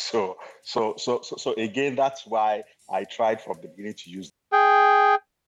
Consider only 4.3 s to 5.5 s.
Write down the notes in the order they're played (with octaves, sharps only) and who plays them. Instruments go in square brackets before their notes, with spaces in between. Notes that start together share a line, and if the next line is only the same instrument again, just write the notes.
[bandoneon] G#4 G5